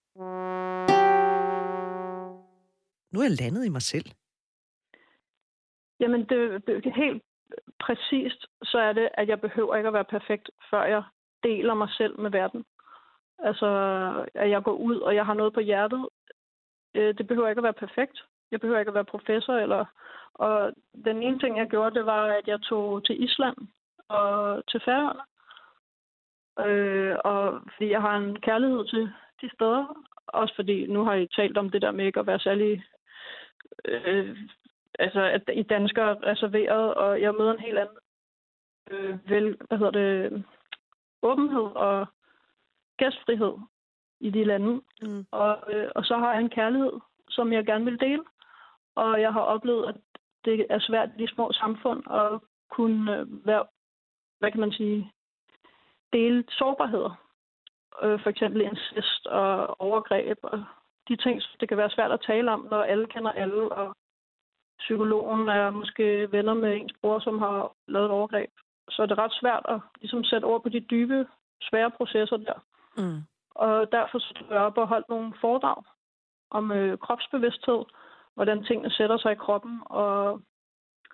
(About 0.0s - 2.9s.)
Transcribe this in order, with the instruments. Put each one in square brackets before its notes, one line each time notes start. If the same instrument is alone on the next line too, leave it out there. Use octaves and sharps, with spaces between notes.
[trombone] F#3
[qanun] G4